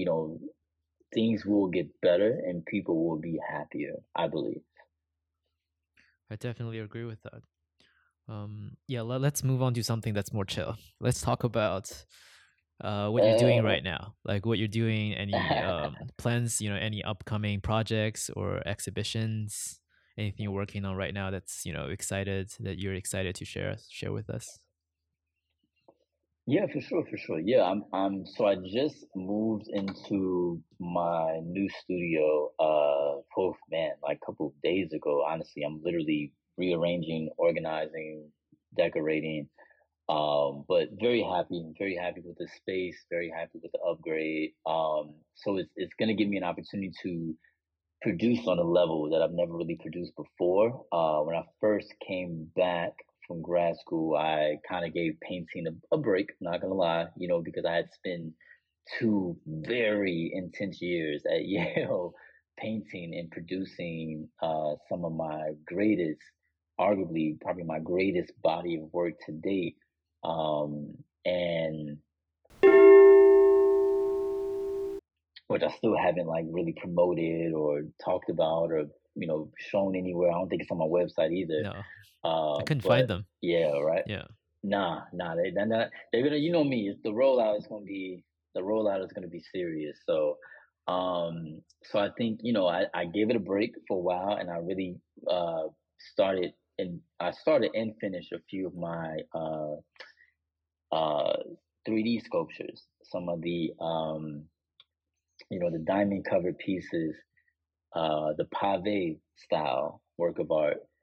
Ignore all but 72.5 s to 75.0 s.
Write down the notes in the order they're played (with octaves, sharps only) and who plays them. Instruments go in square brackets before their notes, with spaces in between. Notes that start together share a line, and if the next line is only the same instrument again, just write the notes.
[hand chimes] E4 G4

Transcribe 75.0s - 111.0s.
which I still haven't like really promoted or talked about or you know shown anywhere. I don't think it's on my website either. No, uh, I couldn't find them. Yeah, right. Yeah, Nah, nah, they they're not. They're gonna. You know me. The rollout is gonna be the rollout is gonna be serious. So, um, so I think you know I, I gave it a break for a while, and I really uh started and I started and finished a few of my uh uh 3D sculptures. Some of the um, you know, the diamond covered pieces, uh, the pave style work of art